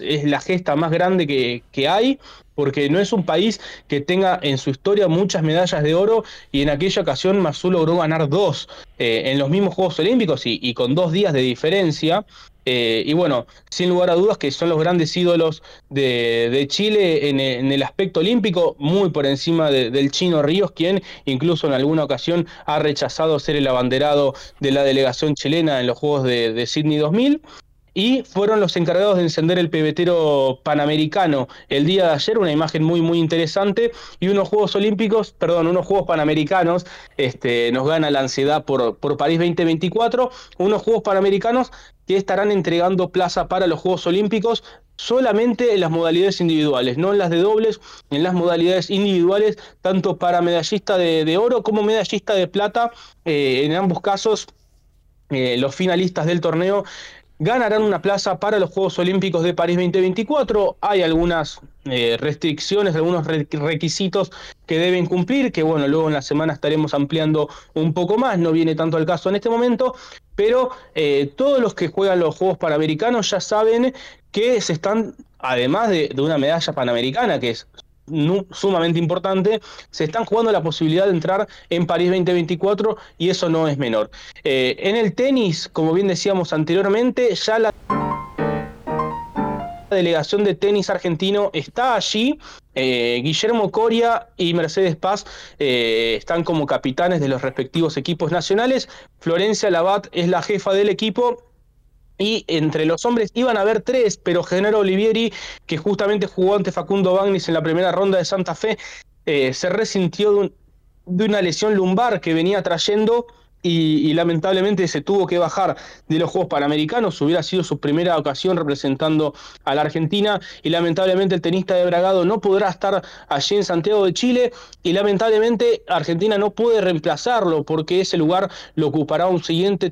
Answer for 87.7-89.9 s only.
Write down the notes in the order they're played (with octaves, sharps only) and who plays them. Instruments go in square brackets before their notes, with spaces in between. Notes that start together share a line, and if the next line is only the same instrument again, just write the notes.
[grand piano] D2 D3 G3 C6
A#5
C6
D#2 D#3 A3 D4
D#2 D#3 A#3 D#4 A#5
C6
A#5
D2 D3 G3 D4 A5
F5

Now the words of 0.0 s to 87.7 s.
es la gesta más grande que, que, hay, porque no es un país que tenga en su historia muchas medallas de oro y en aquella ocasión Mazú logró ganar dos eh, en los mismos Juegos Olímpicos y, y con dos días de diferencia. Eh, y bueno, sin lugar a dudas que son los grandes ídolos de, Chile en, el aspecto olímpico, muy por encima del chino Ríos, quien incluso en alguna ocasión ha rechazado ser el abanderado de la delegación chilena en los Juegos de, de Sydney 2000. y fueron los encargados de encender el pebetero panamericano el día de ayer, una imagen muy muy interesante y unos Juegos Olímpicos, perdón, unos Juegos Panamericanos, este, nos gana la ansiedad por, por París 2024, unos Juegos Panamericanos que estarán entregando plaza para los Juegos Olímpicos solamente en las modalidades individuales, no en las de dobles, en las modalidades individuales, tanto para medallista de, oro como medallista de plata, eh, en ambos casos eh, los finalistas del torneo ganarán una plaza para los Juegos Olímpicos de París 2024. Hay algunas eh, restricciones, algunos requisitos que deben cumplir, que bueno, luego en la semana estaremos ampliando un poco más, no viene tanto al caso en este momento, pero eh, todos los que juegan los Juegos Panamericanos ya saben que se están, además de, de una medalla panamericana, que es sumamente importante, se están jugando la posibilidad de entrar en París 2024 y eso no es menor. Eh, en el tenis, como bien decíamos anteriormente, ya la